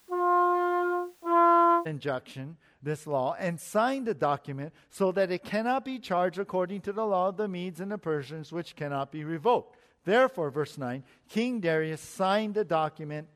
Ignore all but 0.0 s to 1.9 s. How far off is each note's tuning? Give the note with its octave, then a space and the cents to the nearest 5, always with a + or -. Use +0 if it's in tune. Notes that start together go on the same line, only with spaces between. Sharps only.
F4 +20
F4 -40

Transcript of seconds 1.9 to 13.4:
injunction, this law, and sign the document so that it cannot be charged according to the law of the Medes and the Persians, which cannot be revoked. Therefore, verse 9, King Darius signed the document